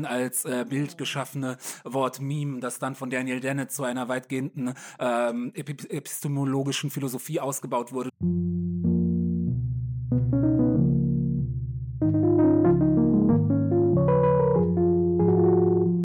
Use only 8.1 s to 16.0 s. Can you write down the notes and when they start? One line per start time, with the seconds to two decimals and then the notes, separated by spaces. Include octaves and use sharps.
8.21 F#2 F3
8.84 F2 F3 A#3
9.47 C#2 B2
10.12 B2 B3
10.15 C#2
10.33 C#4
10.43 D#4
10.59 B3
10.75 C#2 C#3 F3 A#3
11.38 C#2 B2
12.02 G#2 D#3 D#4
12.14 D#4
12.23 F4
12.39 D#4
12.44 C#4
12.65 C#2 C#3 F3 F4
12.81 D#4
12.97 A#3
13.13 G#3
13.29 G#2 A#3
13.32 D#3
13.50 C#4
13.71 F4
13.93 D#2 C#3 F3 C#5
14.08 B4
14.23 B4
14.40 A#4
14.56 F3 G#4
14.59 F#2
14.77 F4
15.20 G#2 F3 G#4
15.28 F#4
15.37 F4
15.46 F#4
15.86 F3